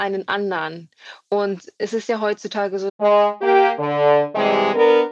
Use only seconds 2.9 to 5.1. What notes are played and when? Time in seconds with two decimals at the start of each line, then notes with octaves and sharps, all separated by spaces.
3.01 G#3
3.41 A#3 G4
3.78 D3
4.35 C3 E3 G3 G#3
4.75 B3 D4 A#4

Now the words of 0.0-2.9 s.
einen anderen. Und es ist ja heutzutage so,